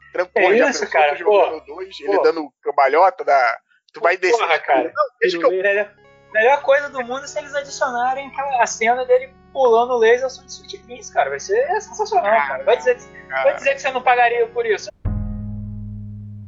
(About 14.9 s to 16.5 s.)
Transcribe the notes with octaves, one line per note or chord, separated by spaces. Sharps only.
E1 G#2 G#3